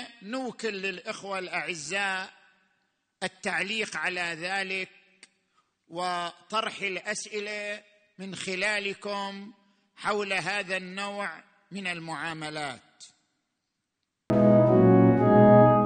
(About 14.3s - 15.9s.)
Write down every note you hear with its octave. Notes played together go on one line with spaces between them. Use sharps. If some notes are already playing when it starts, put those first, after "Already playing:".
Already playing: B2 G#3 B3 D#4 E4
A#2 F#3 C#4 F#4
B2 G#3 D#4 G#4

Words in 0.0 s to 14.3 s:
نوكل للإخوة الأعزاء التعليق على ذلك وطرح الأسئلة من خلالكم حول هذا النوع من المعاملات.